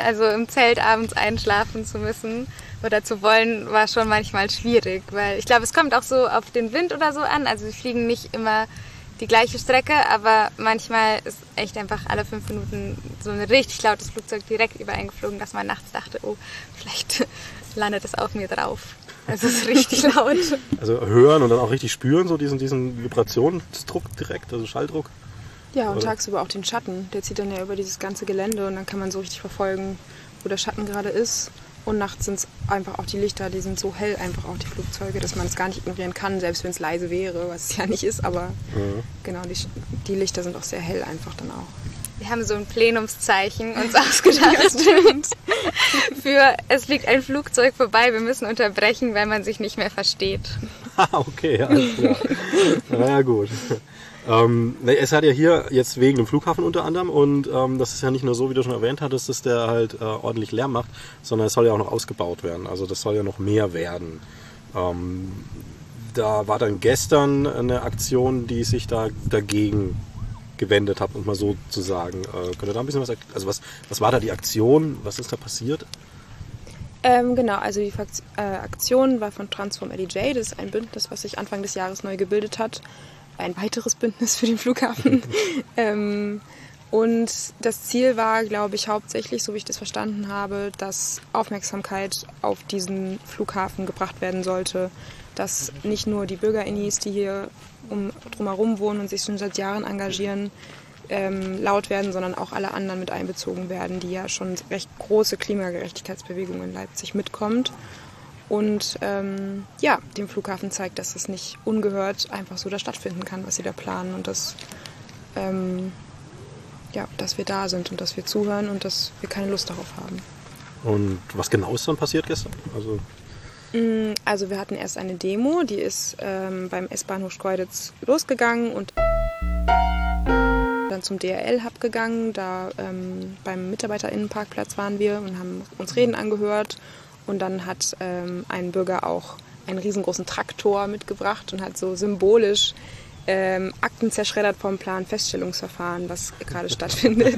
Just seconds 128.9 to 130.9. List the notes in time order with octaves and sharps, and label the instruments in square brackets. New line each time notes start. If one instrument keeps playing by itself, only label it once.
[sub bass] D#1 [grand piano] E5
[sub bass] A#1
[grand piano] F5 F#5 A#5
[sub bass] G1 [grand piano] C4 A#4